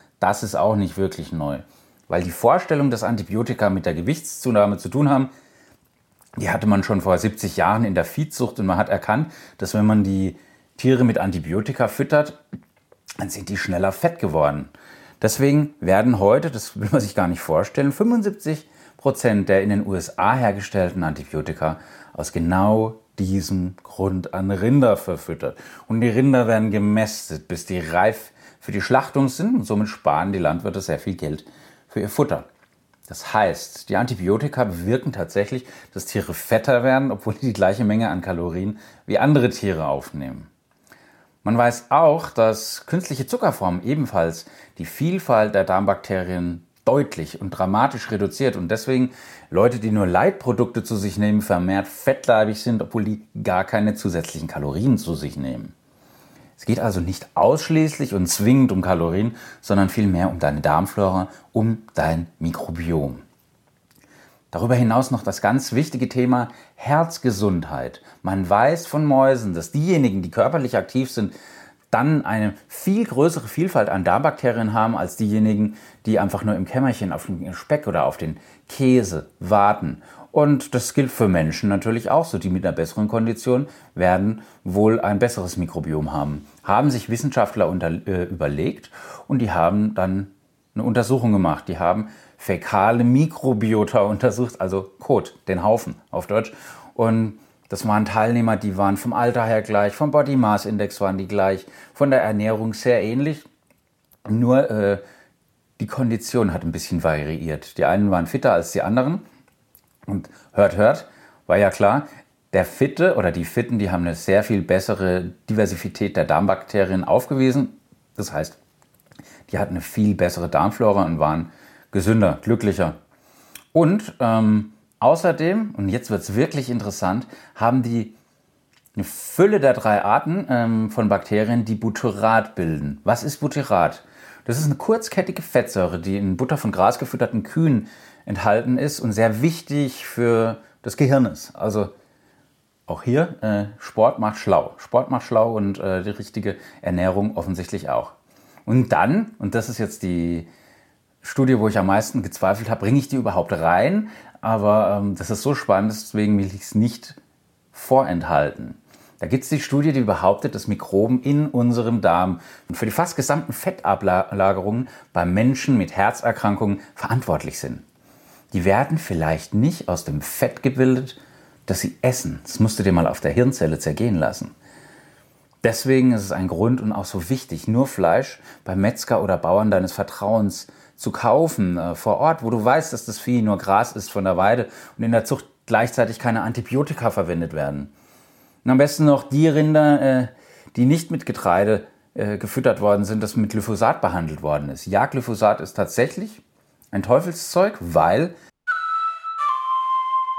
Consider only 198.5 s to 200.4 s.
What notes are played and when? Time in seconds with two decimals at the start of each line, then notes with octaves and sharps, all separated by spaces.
198.68 F#6
198.72 E6
199.39 D6
199.49 C6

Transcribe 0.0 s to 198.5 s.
das ist auch nicht wirklich neu. Weil die Vorstellung, dass Antibiotika mit der Gewichtszunahme zu tun haben, die hatte man schon vor 70 Jahren in der Viehzucht und man hat erkannt, dass wenn man die Tiere mit Antibiotika füttert, dann sind die schneller fett geworden. Deswegen werden heute, das will man sich gar nicht vorstellen, 75 Prozent der in den USA hergestellten Antibiotika aus genau diesem Grund an Rinder verfüttert. Und die Rinder werden gemästet, bis die reif für die Schlachtung sind und somit sparen die Landwirte sehr viel Geld für ihr Futter. Das heißt, die Antibiotika bewirken tatsächlich, dass Tiere fetter werden, obwohl sie die gleiche Menge an Kalorien wie andere Tiere aufnehmen. Man weiß auch, dass künstliche Zuckerformen ebenfalls die Vielfalt der Darmbakterien deutlich und dramatisch reduziert und deswegen Leute, die nur Leitprodukte zu sich nehmen, vermehrt fettleibig sind, obwohl die gar keine zusätzlichen Kalorien zu sich nehmen. Es geht also nicht ausschließlich und zwingend um Kalorien, sondern vielmehr um deine Darmflora, um dein Mikrobiom. Darüber hinaus noch das ganz wichtige Thema Herzgesundheit. Man weiß von Mäusen, dass diejenigen, die körperlich aktiv sind, dann eine viel größere Vielfalt an Darmbakterien haben als diejenigen, die einfach nur im Kämmerchen auf den Speck oder auf den Käse warten. Und das gilt für Menschen natürlich auch so. Die mit einer besseren Kondition werden wohl ein besseres Mikrobiom haben. Haben sich Wissenschaftler unter, äh, überlegt und die haben dann eine Untersuchung gemacht. Die haben fäkale Mikrobiota untersucht, also Kot, den Haufen auf Deutsch. Und das waren Teilnehmer, die waren vom Alter her gleich, vom Body Mass Index waren die gleich, von der Ernährung sehr ähnlich. Nur äh, die Kondition hat ein bisschen variiert. Die einen waren fitter als die anderen. Und hört, hört, war ja klar, der Fitte oder die Fitten, die haben eine sehr viel bessere Diversität der Darmbakterien aufgewiesen. Das heißt, die hatten eine viel bessere Darmflora und waren gesünder, glücklicher. Und ähm, außerdem, und jetzt wird es wirklich interessant, haben die eine Fülle der drei Arten ähm, von Bakterien, die Butyrat bilden. Was ist Butyrat? Das ist eine kurzkettige Fettsäure, die in Butter von Gras gefütterten Kühen enthalten ist und sehr wichtig für das Gehirn ist. Also auch hier, äh, Sport macht schlau. Sport macht schlau und äh, die richtige Ernährung offensichtlich auch. Und dann, und das ist jetzt die, Studie, wo ich am meisten gezweifelt habe, bringe ich die überhaupt rein? Aber ähm, das ist so spannend, deswegen will ich es nicht vorenthalten. Da gibt es die Studie, die behauptet, dass Mikroben in unserem Darm für die fast gesamten Fettablagerungen bei Menschen mit Herzerkrankungen verantwortlich sind. Die werden vielleicht nicht aus dem Fett gebildet, das sie essen. Das musst du dir mal auf der Hirnzelle zergehen lassen. Deswegen ist es ein Grund und auch so wichtig, nur Fleisch beim Metzger oder Bauern deines Vertrauens zu kaufen äh, vor Ort, wo du weißt, dass das Vieh nur Gras ist von der Weide und in der Zucht gleichzeitig keine Antibiotika verwendet werden. Und am besten noch die Rinder, äh, die nicht mit Getreide äh, gefüttert worden sind, das mit Glyphosat behandelt worden ist. Ja, Glyphosat ist tatsächlich ein Teufelszeug, weil